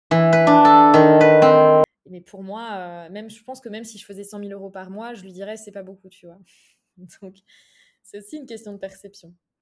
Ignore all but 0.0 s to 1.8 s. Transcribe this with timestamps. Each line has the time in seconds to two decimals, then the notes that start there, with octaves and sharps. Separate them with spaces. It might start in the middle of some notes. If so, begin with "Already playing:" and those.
0.11 E3
0.33 B4
0.47 D4
0.65 A4
0.94 D#3
1.21 B4
1.42 C4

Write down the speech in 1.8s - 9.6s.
Mais pour moi, euh, même, je pense que même si je faisais 100 000 euros par mois, je lui dirais, c'est pas beaucoup, tu vois. Donc, c'est aussi une question de perception.